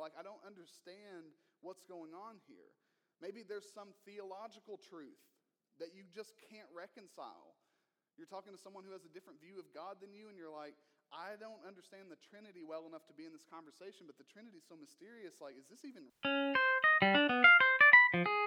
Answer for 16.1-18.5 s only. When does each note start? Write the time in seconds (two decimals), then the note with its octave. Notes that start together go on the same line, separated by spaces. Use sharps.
16.25 C#4
16.55 C5
16.84 D#5
17.02 G3
17.15 D4
17.29 B3
17.44 F5
17.60 C5
17.81 D5
17.93 B5
18.14 F3
18.26 G#4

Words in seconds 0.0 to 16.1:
like, I don't understand what's going on here. Maybe there's some theological truth that you just can't reconcile. You're talking to someone who has a different view of God than you, and you're like, I don't understand the Trinity well enough to be in this conversation, but the Trinity is so mysterious. Like, is this even